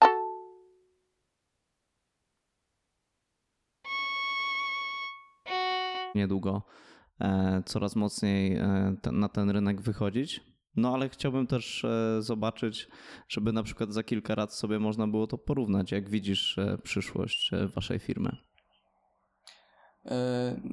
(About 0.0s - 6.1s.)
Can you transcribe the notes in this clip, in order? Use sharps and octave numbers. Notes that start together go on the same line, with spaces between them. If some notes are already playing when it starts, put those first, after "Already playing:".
F#4 A4 A5
C#6
F#4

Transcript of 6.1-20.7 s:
niedługo e, coraz mocniej e, na ten rynek wychodzić. No ale chciałbym też zobaczyć, żeby na przykład za kilka lat sobie można było to porównać. Jak widzisz przyszłość Waszej firmy? E,